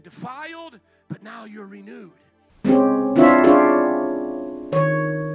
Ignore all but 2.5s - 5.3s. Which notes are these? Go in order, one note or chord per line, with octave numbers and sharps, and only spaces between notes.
G#3 C4 C#4 G4
C4 D4 E4 F4 C#5 E5
C#4 D4 F4 G4 G#4 C#5
D#3 C#5